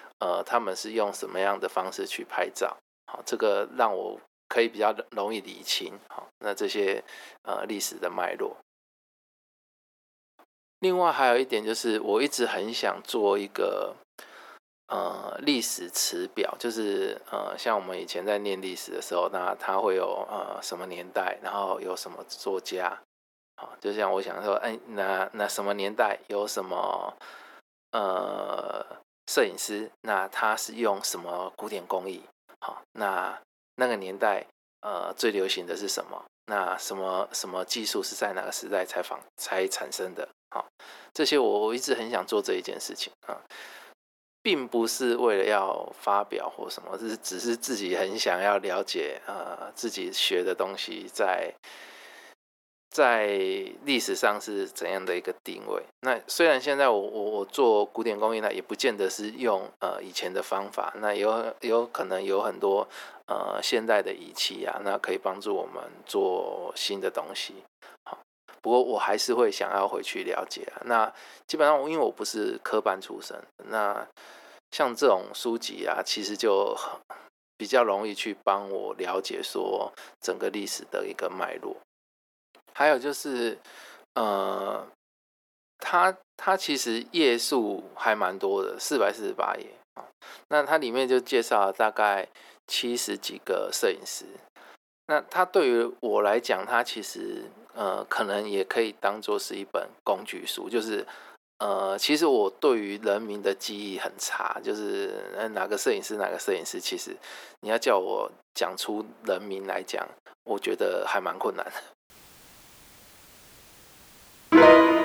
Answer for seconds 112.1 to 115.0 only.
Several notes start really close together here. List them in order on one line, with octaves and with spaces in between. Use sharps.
E4 F4 B4 A#4 D#5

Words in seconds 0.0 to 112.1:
呃，他们是用什么样的方式去拍照，好，这个让我可以比较容易理清，好，那这些呃历史的脉络。另外还有一点就是，我一直很想做一个。呃历史词表，就是呃像我们以前在念历史的时候，那它会有呃什么年代，然后有什么作家，好，就像我想说，哎，那那什么年代有什么呃摄影师，那他是用什么古典工艺？好，那那个年代呃最流行的是什么？那什么什么技术是在哪个时代采访才产生的？好，这些我我一直很想做这一件事情啊，并不是为了要发表或什么，是只是自己很想要了解呃自己学的东西在。在历史上是怎样的一个定位？那虽然现在我我我做古典工艺呢，也不见得是用呃以前的方法，那有有可能有很多呃现代的仪器啊，那可以帮助我们做新的东西。不过我还是会想要回去了解啊。那基本上因为我不是科班出身，那像这种书籍啊，其实就比较容易去帮我了解说整个历史的一个脉络。还有就是，呃，它它其实页数还蛮多的，四百四十八页啊。那它里面就介绍了大概七十几个摄影师。那它对于我来讲，它其实呃，可能也可以当做是一本工具书。就是呃，其实我对于人名的记忆很差，就是哪个摄影师哪个摄影师，其实你要叫我讲出人名来讲，我觉得还蛮困难的。